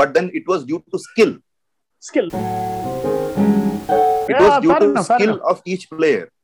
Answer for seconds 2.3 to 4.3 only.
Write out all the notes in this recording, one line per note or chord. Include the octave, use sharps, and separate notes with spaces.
A2 F#3
C3
D#3 C4 C#4 G#4
G2 E3 F#3 G#3 C#4 D#4
A4 C#5 D#5 E5 F#5 G5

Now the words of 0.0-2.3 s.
But then it was due to skill. skill.